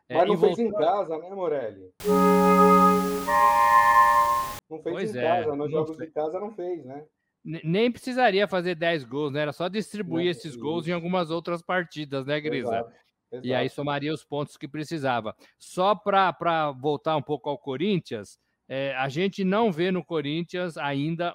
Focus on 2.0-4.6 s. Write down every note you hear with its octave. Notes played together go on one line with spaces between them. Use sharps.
F#3 C#4 G#4
D5 G#5 A#5 C6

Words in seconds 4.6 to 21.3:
Não fez pois em é, casa. Nos jogos fez. de casa não fez, né? Nem precisaria fazer 10 gols, né? Era só distribuir não, esses isso. gols em algumas outras partidas, né, Grisa? Exato, exato. E aí somaria os pontos que precisava. Só para voltar um pouco ao Corinthians, é, a gente não vê no Corinthians ainda